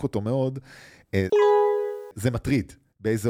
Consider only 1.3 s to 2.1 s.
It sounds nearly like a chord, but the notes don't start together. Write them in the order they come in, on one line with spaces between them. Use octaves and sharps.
G#4 G#5 B5 B4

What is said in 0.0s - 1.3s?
אותו מאוד, אה,